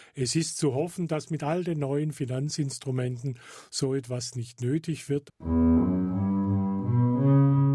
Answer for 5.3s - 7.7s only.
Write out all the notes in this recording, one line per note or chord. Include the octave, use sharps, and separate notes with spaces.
E2
F#2
G2
G2
B2
C#3